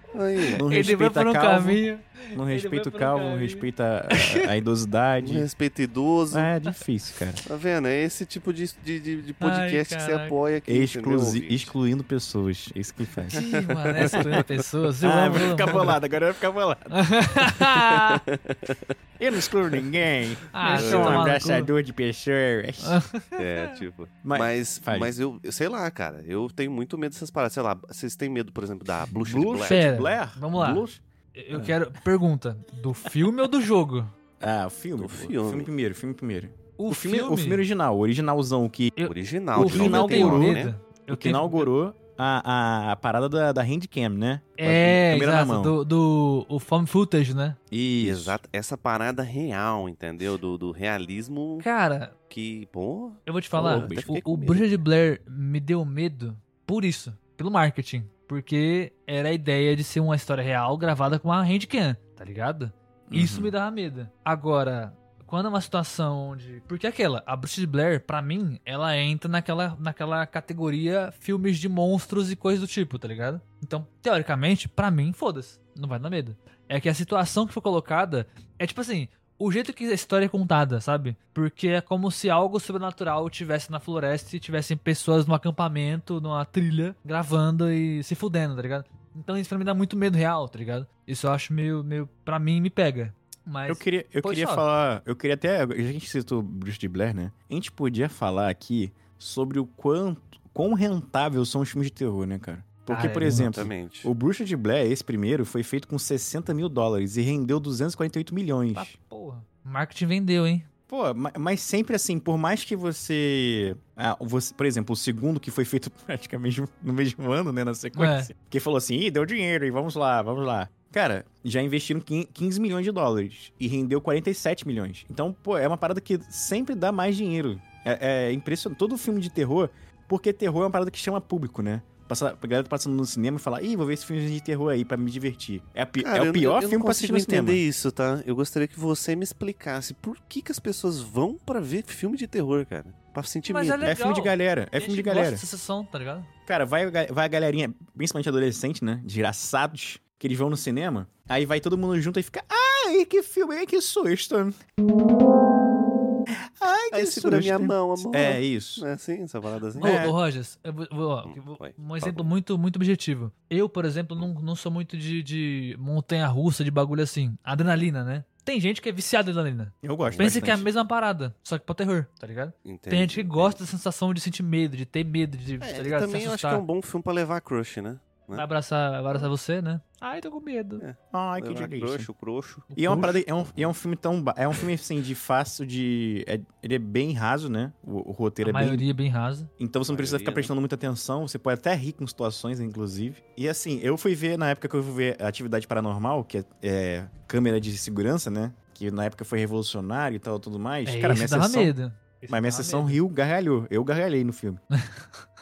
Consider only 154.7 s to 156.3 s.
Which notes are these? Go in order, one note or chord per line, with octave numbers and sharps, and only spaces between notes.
G#3
A3
A#3
B3
C4